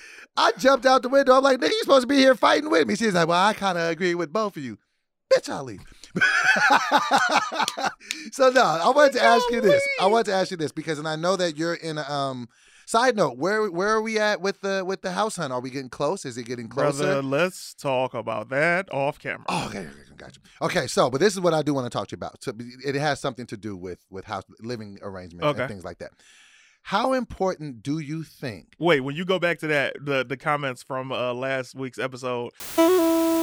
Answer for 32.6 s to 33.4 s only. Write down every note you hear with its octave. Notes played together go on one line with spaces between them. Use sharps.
E4
F#4
E4